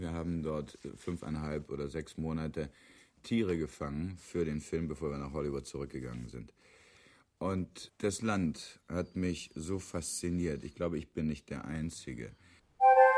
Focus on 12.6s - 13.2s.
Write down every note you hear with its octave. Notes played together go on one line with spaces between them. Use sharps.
C5 G5
C5 A5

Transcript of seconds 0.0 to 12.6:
Wir haben dort fünfeinhalb oder sechs Monate Tiere gefangen für den Film, bevor wir nach Hollywood zurückgegangen sind. Und das Land hat mich so fasziniert. Ich glaube, ich bin nicht der Einzige.